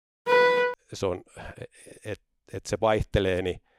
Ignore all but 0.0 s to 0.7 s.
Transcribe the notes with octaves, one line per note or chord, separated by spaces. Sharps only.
B4